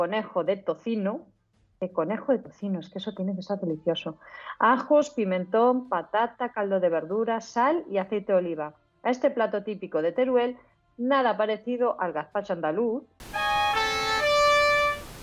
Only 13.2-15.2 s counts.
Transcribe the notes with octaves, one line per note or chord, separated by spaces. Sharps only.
C#5 D#5 G#5
C4 C#4 A4
D5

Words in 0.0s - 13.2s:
conejo de tocino. De conejo de tocino, es que eso tiene que ser delicioso. Ajos, pimentón, patata, caldo de verduras, sal y aceite de oliva. A este plato típico de Teruel, nada parecido al gazpacho andaluz,